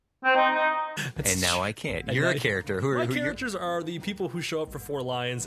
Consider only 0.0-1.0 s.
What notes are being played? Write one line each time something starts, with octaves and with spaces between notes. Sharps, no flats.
C4
D#4
D#4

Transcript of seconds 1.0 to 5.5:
and now I can't. and You're a character. Who are My who you're- characters are the people who show up for four lines